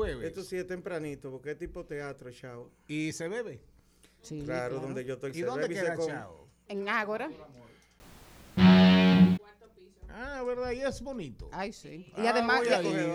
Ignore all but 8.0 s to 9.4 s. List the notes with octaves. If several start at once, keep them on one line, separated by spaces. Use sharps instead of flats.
F#2